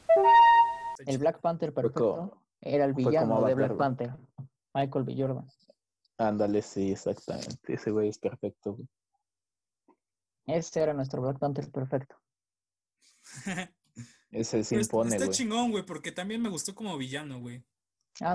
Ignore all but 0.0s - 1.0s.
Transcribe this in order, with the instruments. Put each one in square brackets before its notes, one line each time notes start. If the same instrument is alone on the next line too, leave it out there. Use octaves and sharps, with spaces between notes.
[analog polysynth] E5
G4
A#5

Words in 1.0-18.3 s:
está El. Black Panther perfecto era el villano de Black. Panther, Michael B. Jordan. Ándale, sí, exactamente. Ese güey es perfecto. güey. Ese era nuestro Black Panther perfecto. Ese se está- impone, está güey. chingón, güey, porque también me gustó como villano, güey. Ah,